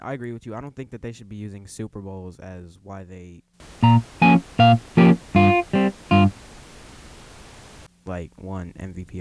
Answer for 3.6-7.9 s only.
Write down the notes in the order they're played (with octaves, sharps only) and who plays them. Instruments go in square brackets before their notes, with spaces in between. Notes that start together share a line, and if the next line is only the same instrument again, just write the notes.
[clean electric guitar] A#2 A#5
F3 A#3 C#4 G#5
A#2 F5
F3 A#3 C#4 G4
G2 F4
G3 C4
G2 F4